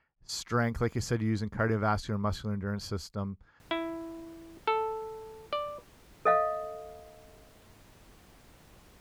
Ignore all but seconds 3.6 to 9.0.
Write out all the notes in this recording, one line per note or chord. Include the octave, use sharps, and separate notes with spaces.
E4
A4
D5
A4 D#5 F5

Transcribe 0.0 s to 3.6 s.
strength. Like I said, you're using cardiovascular and muscular endurance system.